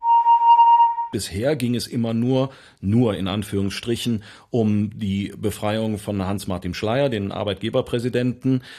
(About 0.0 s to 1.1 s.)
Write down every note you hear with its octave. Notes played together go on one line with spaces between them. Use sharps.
A#5